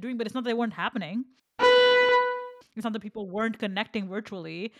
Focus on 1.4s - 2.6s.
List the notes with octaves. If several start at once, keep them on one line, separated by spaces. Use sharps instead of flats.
B4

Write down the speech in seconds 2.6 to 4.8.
It's not that people weren't connecting virtually.